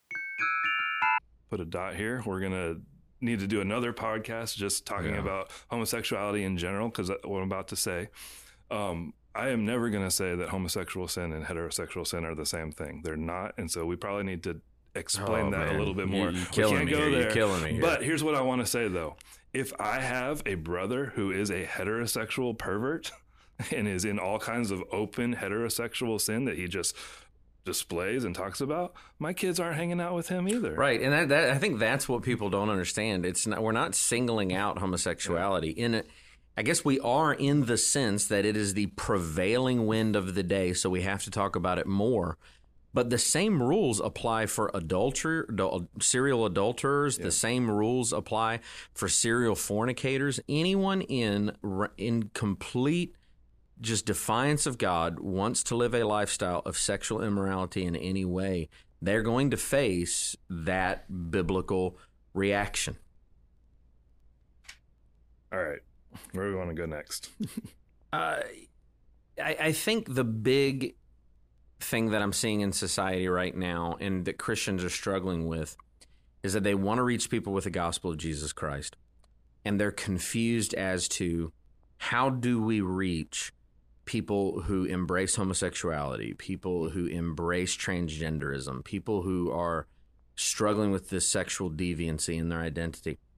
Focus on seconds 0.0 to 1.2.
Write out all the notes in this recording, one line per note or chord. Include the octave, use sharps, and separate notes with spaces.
G6 C#7
E6 F#6 G#6 D7 D#7
A6 D7 F7
F6
A5 B5 F6 F#6 C7 E7